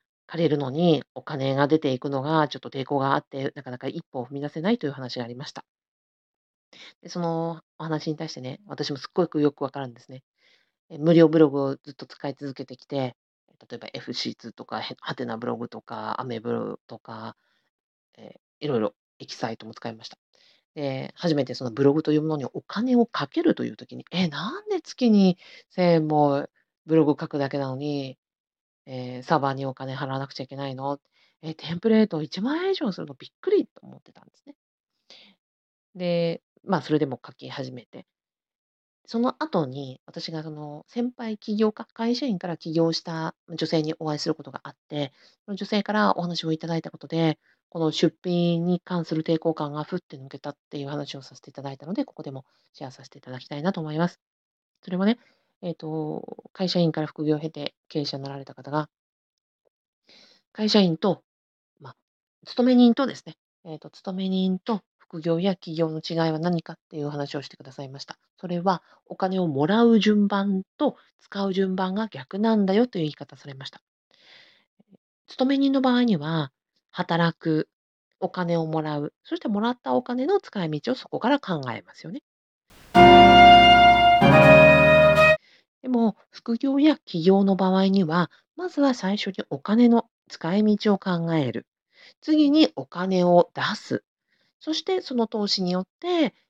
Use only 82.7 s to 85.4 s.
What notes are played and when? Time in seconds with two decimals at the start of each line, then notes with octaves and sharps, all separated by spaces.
82.94 C2 A#2 G3 C4 F5
84.21 D#2 C#3 G3 C#4 G5
84.32 D#5
84.42 D#5
85.16 D#5